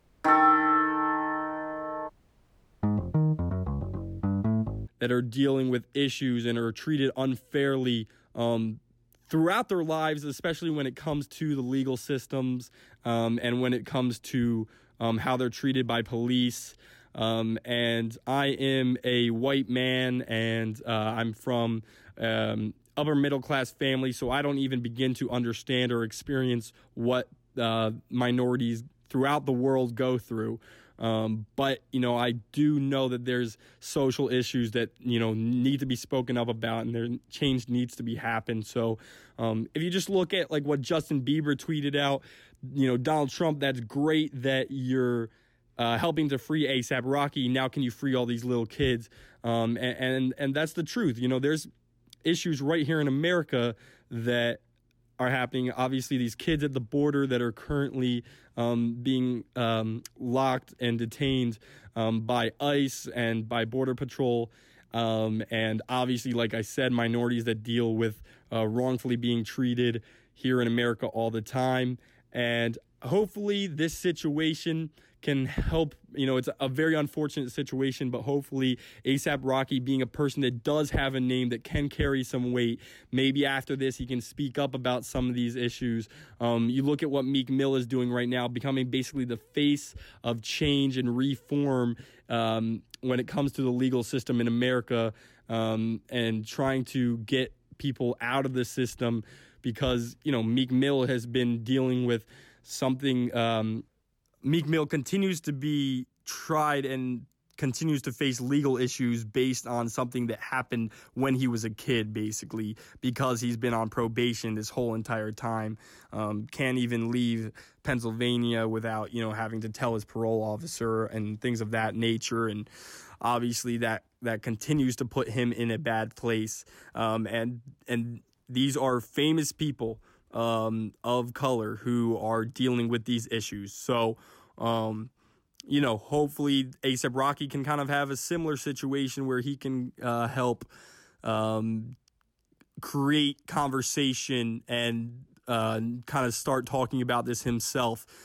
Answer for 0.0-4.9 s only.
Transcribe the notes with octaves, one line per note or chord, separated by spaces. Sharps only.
D#3 A4
G#2
F1
D#3
F2
F#2
C#2
F#1
F#1
G2
A2
G#1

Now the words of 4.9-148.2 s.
that are dealing with issues and are treated unfairly um, throughout their lives, especially when it comes to the legal systems um, and when it comes to um, how they're treated by police. Um, and I am a white man, and uh, I'm from um, upper middle class family, so I don't even begin to understand or experience what uh, minorities throughout the world go through. Um, but you know, I do know that there's social issues that you know need to be spoken up about, and there change needs to be happened. So, um, if you just look at like what Justin Bieber tweeted out, you know, Donald Trump, that's great that you're. Uh, helping to free ASAP Rocky. Now, can you free all these little kids? Um, and, and and that's the truth. You know, there's issues right here in America that are happening. Obviously, these kids at the border that are currently um, being um, locked and detained um, by ICE and by Border Patrol. Um, and obviously, like I said, minorities that deal with uh, wrongfully being treated here in America all the time. And hopefully, this situation can help. You know, it's a very unfortunate situation, but hopefully, ASAP Rocky being a person that does have a name that can carry some weight, maybe after this, he can speak up about some of these issues. Um, you look at what Meek Mill is doing right now, becoming basically the face of change and reform um, when it comes to the legal system in America um, and trying to get people out of the system because, you know, Meek Mill has been dealing with something um, Meek Mill continues to be tried and continues to face legal issues based on something that happened when he was a kid, basically, because he's been on probation this whole entire time. Um, can't even leave Pennsylvania without, you know, having to tell his parole officer and things of that nature. And obviously that, that continues to put him in a bad place. Um, and, and these are famous people, um, of color who are dealing with these issues. So, um, you know, hopefully ASAP Rocky can kind of have a similar situation where he can uh, help um, create conversation and uh, kind of start talking about this himself.